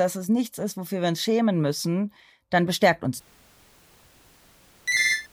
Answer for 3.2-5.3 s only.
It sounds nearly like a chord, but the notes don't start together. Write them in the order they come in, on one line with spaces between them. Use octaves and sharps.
B6 C7 A6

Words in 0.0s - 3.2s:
dass es nichts ist, wofür wir uns schämen müssen, dann bestärkt uns